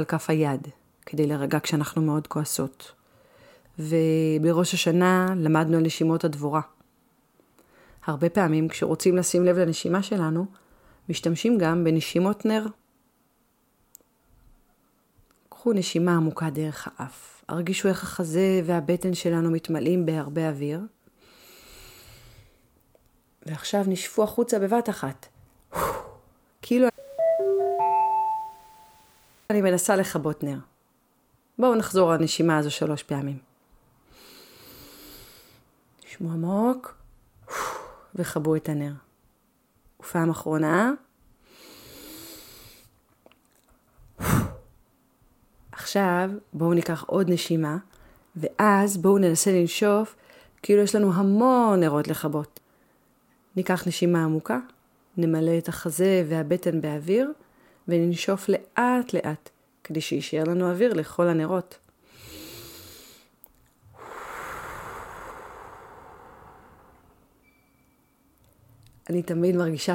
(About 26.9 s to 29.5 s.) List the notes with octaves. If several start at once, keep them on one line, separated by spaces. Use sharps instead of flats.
C#5
E5
G4
F5
A5
A5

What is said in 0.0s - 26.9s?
על כף היד, כדי להירגע כשאנחנו מאוד כועסות. ובראש השנה למדנו על נשימות הדבורה. הרבה פעמים כשרוצים לשים לב לנשימה שלנו, משתמשים גם בנשימות נר. קחו נשימה עמוקה דרך האף. הרגישו איך החזה והבטן שלנו מתמלאים בהרבה אוויר. ועכשיו נשפו החוצה בבת אחת. כאילו